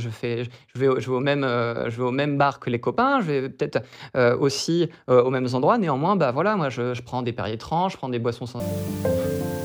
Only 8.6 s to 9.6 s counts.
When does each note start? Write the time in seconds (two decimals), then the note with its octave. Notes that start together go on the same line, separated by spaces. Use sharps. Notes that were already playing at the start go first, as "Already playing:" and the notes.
Already playing: G2 F3 D5
8.70 D3
8.88 G2
9.05 F2 C5
9.23 D3
9.41 F3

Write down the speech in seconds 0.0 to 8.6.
je fais, je vais, au- je vais au même, euh, je vais au même bar que les copains. Je vais peut-être aussi aux mêmes endroits. Néanmoins, bah voilà, moi je, je prends des Perrier 30, je prends des boissons sans